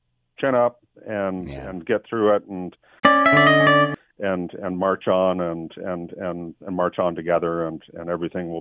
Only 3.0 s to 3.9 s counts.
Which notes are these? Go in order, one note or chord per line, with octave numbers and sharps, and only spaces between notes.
C#4 D5
E5
D3 D5
D#5
C#4
D5